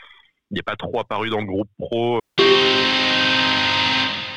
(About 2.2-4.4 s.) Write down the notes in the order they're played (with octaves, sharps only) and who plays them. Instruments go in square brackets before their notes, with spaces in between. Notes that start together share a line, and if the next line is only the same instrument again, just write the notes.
[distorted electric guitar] C4 D#4 [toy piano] G4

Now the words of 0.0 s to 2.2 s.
il n'est pas trop apparu dans le groupe pro.